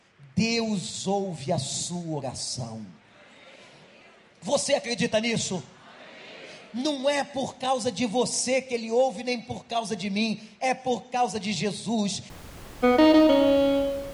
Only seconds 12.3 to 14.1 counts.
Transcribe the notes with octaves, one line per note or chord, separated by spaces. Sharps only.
B3
D#4
D#4
C#4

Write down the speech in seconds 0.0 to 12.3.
Deus ouve a sua oração. Você acredita nisso? não é por causa de você que ele ouve, nem por causa de mim, é por causa de Jesus.